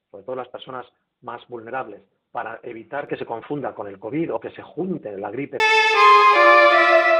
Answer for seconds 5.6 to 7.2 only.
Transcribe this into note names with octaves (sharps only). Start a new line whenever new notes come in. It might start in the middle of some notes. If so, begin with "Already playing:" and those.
Already playing: A4
G#4 C6
F4 D5
E5